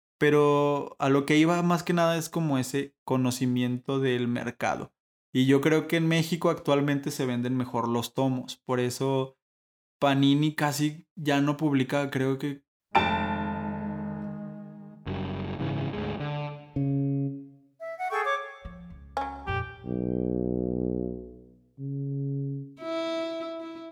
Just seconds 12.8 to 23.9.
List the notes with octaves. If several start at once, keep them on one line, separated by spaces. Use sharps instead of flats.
F1 D#3 G#3 A5 D7
F#1 F#2 G3
F#1 G#2 C#3 E3
D2 G#2 G#3
D3
C#3
E5
F#5
G#4 A4 G5 C#6
C#5 D6
F3
C#2
F#3 C#4
F2 A#2 G4
B1
C#3
E4
E4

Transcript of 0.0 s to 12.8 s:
pero a lo que iba más que nada es como ese conocimiento del mercado. Y yo creo que en México actualmente se venden mejor los tomos. Por eso Panini casi ya no publica, creo que,